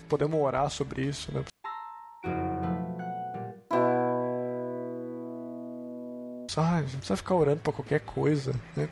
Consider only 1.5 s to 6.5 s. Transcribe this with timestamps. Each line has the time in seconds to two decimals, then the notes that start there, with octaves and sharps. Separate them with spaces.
1.64 A5 A#5 C6 E6 A#6
2.23 F#1 F2 F#4 D7
2.62 B2 F3 A3 B4
2.99 F#5 F#6
3.34 A#2 G3
3.71 B2 E4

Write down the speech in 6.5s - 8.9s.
Ah, a gente precisa ficar orando para qualquer coisa, né?